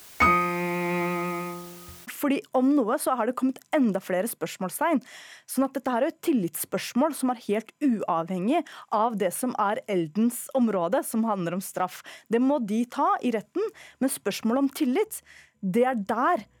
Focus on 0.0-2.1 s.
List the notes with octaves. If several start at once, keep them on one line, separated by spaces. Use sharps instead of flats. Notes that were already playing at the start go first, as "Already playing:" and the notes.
F3 D#6 C#7